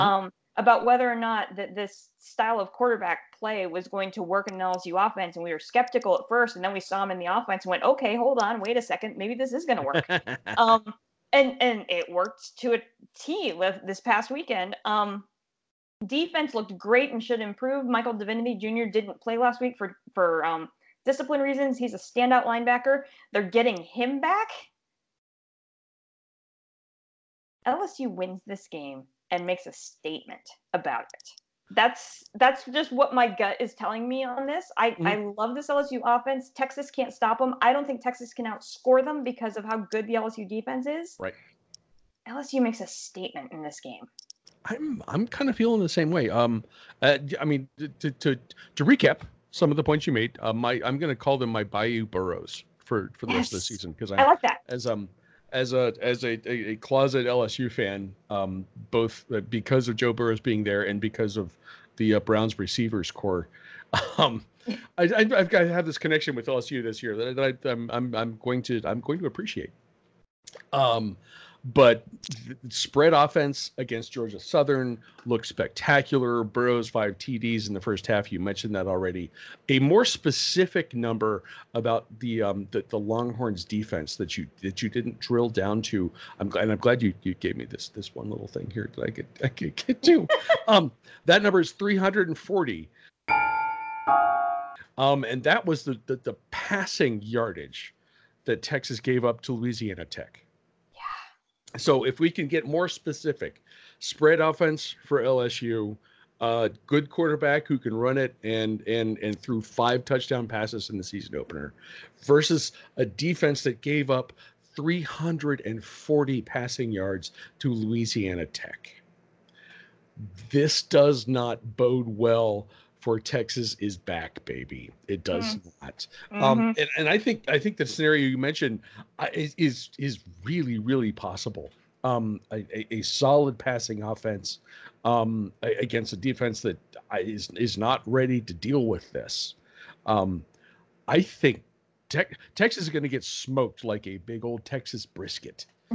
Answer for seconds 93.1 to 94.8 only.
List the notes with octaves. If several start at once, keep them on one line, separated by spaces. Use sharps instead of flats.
G#5 A5 F6 C#7 D7
F5 G5 G#5 C#6 D#6 F6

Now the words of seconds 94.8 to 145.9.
Um, and that was the, the the passing yardage that Texas gave up to Louisiana Tech. So if we can get more specific, spread offense for LSU, uh, good quarterback who can run it and and and threw five touchdown passes in the season opener, versus a defense that gave up 340 passing yards to Louisiana Tech. This does not bode well for Texas is back, baby. It does not. Um, Mhm. and, and I think I think the scenario you mentioned uh, is is is really really possible. Um, a, a, solid passing offense um, against a defense that is is is not ready to deal with this. Um, I think Tex Texas is going to get smoked like a big old Texas brisket.